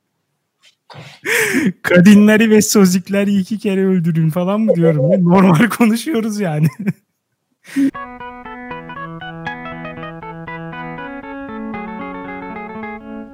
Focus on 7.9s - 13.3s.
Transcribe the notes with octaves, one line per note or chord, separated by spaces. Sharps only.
B3 C#5
B3 B4
B3 A4
E3 B4
B4
E3 C#5
E3 F#5
B3 G#5
E5
E3
D#5
E3
D#5
E3 A4
E3 B4
B3 B4
C#4 B4
C#4 A4
A3 A4
F#3 G#4
A4
C#4 G#4
A4
F#3 G#4
A4
A3
G#4
A4
A3
G#4
C#4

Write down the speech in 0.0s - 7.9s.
Kadınları ve sözlükleri iki kere öldürün falan mı diyorum? Normal konuşuyoruz yani.